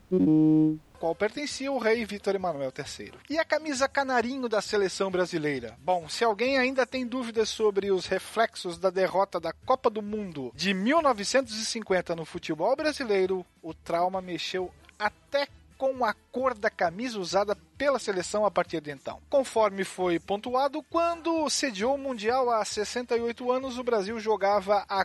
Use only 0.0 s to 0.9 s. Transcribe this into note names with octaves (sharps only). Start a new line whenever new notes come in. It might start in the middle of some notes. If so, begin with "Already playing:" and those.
F#3
F#2
D#3